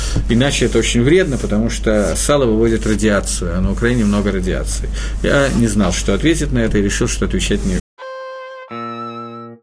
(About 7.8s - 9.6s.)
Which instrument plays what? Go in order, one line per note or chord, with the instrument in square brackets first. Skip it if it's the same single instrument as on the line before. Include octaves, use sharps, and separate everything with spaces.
[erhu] C5
[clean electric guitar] A#2 [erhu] E6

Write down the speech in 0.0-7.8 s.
иначе это очень вредно, потому что сало выводит радиацию, а на Украине много радиации. Я не знал, что ответить на это, и решил, что отвечать не...